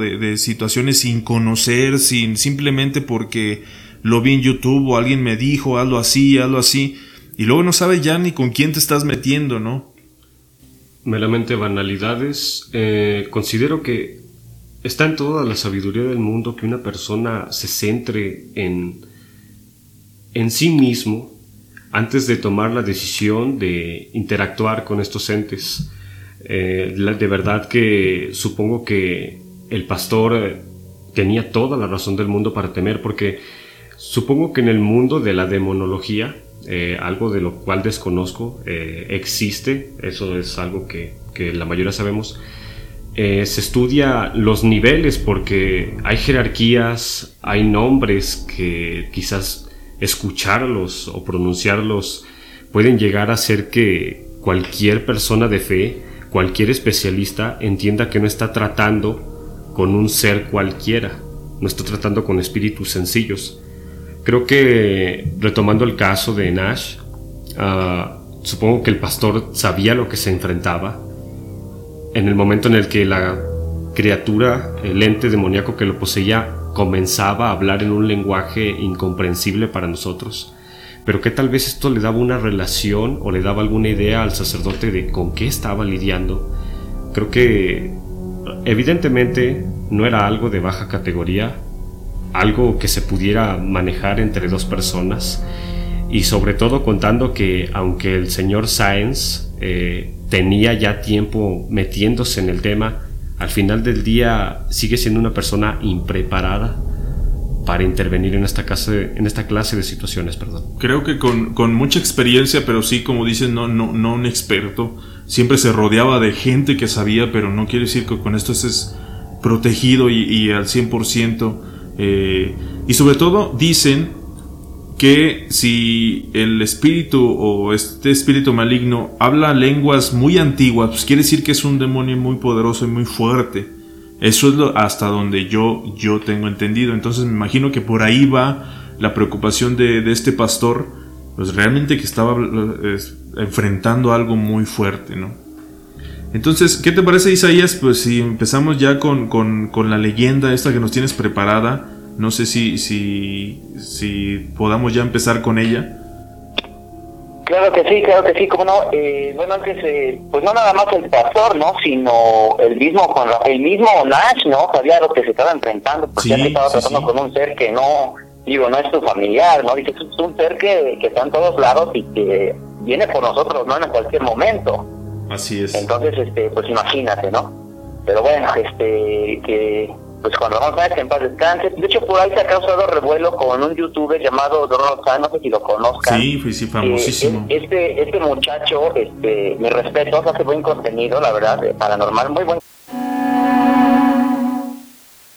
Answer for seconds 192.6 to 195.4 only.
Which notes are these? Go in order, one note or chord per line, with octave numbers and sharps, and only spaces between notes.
B3 C#4